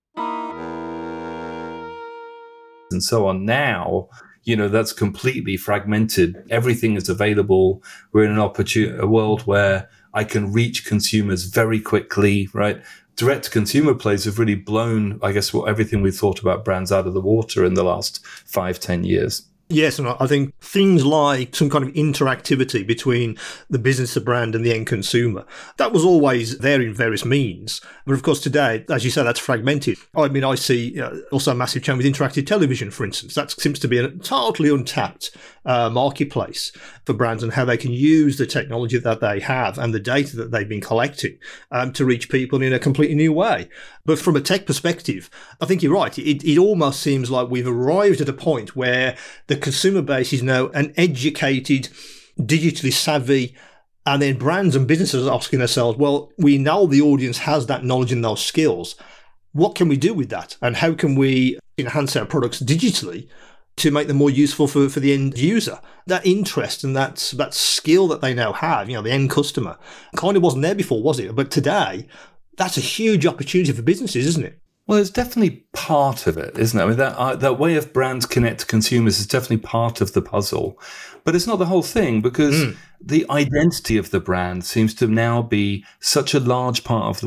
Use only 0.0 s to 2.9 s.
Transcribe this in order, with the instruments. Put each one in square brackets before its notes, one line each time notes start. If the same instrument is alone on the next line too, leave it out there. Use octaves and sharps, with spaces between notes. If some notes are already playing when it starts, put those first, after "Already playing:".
[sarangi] A#3 [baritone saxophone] D#4 [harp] E4 B5 D#6
[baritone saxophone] E2 [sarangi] A#4